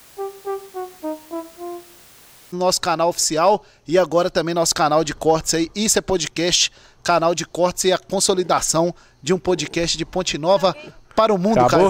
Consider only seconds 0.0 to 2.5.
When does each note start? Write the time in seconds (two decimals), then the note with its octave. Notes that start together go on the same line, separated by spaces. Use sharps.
0.18 G4
0.46 G4
0.75 F#4
1.03 D#4
1.31 E4
1.59 F4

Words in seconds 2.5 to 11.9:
no nosso canal oficial e agora também nosso canal de cortes aí. Isso é podcast, canal de cortes e a consolidação de um podcast de Ponte Nova para o mundo, Acabou?